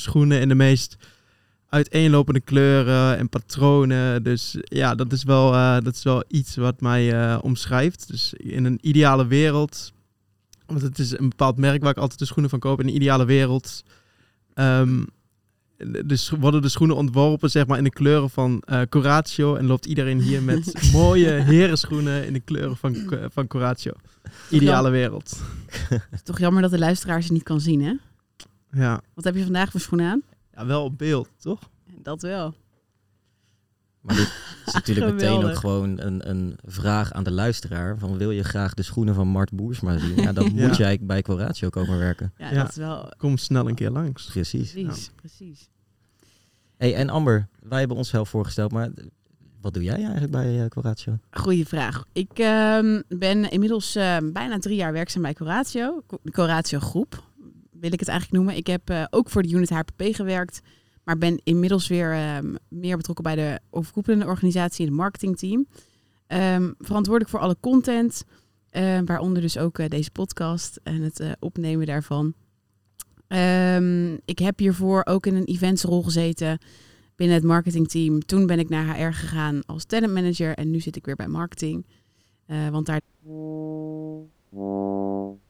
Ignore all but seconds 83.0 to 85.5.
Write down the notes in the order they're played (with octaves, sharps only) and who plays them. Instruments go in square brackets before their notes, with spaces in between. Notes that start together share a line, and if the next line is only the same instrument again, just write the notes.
[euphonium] D#3
G2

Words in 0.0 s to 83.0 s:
schoenen in de meest uiteenlopende kleuren en patronen. Dus ja, dat is wel, uh, dat is wel iets wat mij uh, omschrijft. Dus in een ideale wereld, want het is een bepaald merk waar ik altijd de schoenen van koop. In een ideale wereld um, dus worden de schoenen ontworpen zeg maar, in de kleuren van uh, Coratio. En loopt iedereen hier met mooie herenschoenen in de kleuren van, van Coratio. Ideale wereld. Het is toch jammer dat de luisteraar ze niet kan zien, hè? Ja. Wat heb je vandaag voor schoenen aan? Ja, wel op beeld, toch? Dat wel. Maar dit is natuurlijk meteen ook gewoon een, een vraag aan de luisteraar. Van wil je graag de schoenen van Mart Boersma zien? Ja, dan Ja. moet jij bij Coratio komen werken. Ja, Ja. dat is wel... Kom snel een keer langs. Precies. Precies, precies. Hey, en Amber, wij hebben onszelf voorgesteld, maar wat doe jij eigenlijk bij eh, Coratio? Goeie vraag. Ik ehm, ben inmiddels ehm, bijna drie jaar werkzaam bij Coratio. Coratio Groep wil ik het eigenlijk noemen. Ik heb eh, ook voor de unit HPP gewerkt. Maar ben inmiddels weer ehm, meer betrokken bij de overkoepelende organisatie, het marketingteam. Ehm, verantwoordelijk voor alle content. ehm, waaronder dus ook eh, deze podcast en het eh, opnemen daarvan. Ik heb hiervoor ook in een eventsrol gezeten binnen het marketingteam. Toen ben ik naar HR gegaan als talentmanager en nu zit ik weer bij marketing. Want daar